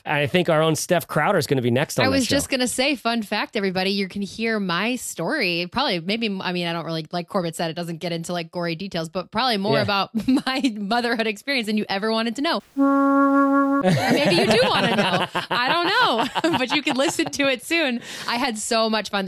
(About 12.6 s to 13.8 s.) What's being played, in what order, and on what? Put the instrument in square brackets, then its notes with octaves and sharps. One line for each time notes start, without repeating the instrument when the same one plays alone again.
[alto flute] C#4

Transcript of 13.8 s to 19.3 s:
Maybe you do want to know. I don't know, but you can listen to it soon. I had so much fun.